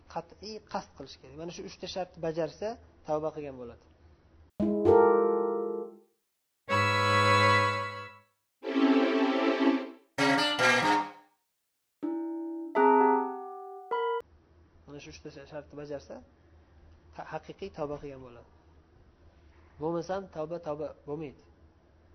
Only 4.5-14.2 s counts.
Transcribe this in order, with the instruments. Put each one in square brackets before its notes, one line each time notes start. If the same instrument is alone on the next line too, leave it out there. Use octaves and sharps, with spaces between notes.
[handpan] G#3 E4
F4 G4 A4 A#4
[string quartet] G#2 B4 C#5 B5 E6 F6
[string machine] C4 C#4 E4 G4 A4
[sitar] C3
D4
A#2
G2
[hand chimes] D4 E4
[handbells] C4 G#4 E5 [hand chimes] A5 A#5 F#6
[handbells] G4 [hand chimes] F#5
[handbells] A#4 B5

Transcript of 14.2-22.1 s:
Mana shu uchta shartni bajarsa haqiqiy tavba qilgan bo'ladi. Bo'lmasam tavba tavba bo'lmaydi.